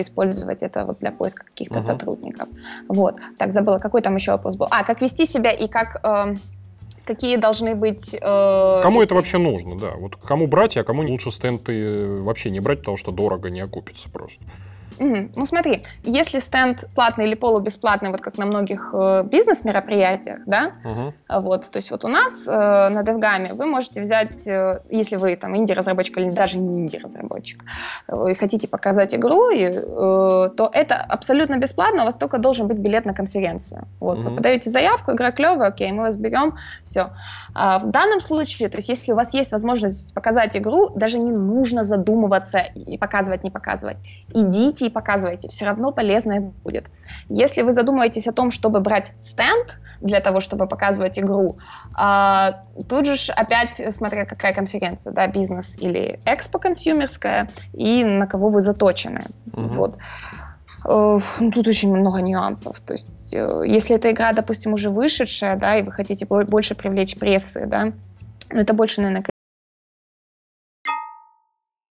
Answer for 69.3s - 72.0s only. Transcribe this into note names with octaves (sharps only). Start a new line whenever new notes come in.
A5 A#5 D#6 A#6 C7